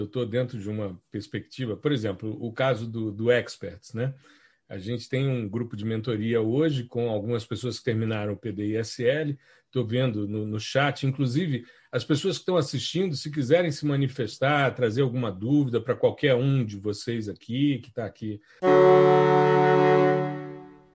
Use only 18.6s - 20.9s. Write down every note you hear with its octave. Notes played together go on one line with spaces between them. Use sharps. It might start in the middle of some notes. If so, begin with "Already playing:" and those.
D3 F#3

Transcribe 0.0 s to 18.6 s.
estou dentro de uma perspectiva, por exemplo, o caso do, do Experts, né? A gente tem um grupo de mentoria hoje com algumas pessoas que terminaram o PDISL. Estou vendo no, no chat, inclusive, as pessoas que estão assistindo, se quiserem se manifestar, trazer alguma dúvida para qualquer um de vocês aqui, que está aqui